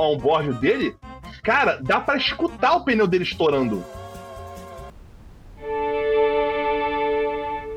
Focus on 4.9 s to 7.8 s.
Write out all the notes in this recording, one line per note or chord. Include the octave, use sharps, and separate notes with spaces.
D4 A4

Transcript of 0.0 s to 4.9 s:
onboard dele, cara, dá pra escutar o pneu dele estourando.